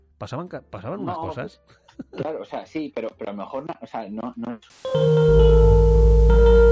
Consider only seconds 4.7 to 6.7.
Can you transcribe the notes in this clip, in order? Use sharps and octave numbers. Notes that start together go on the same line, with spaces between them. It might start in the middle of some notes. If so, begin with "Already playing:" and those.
C5
D#3 A#4
A#4
A1
A4
G2
A1
F#3 A#4
A#4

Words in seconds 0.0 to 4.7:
Pasaban, pasaban unas No, cosas. Claro, o sea, sí, pero, pero a lo mejor, no- o sea, no, no es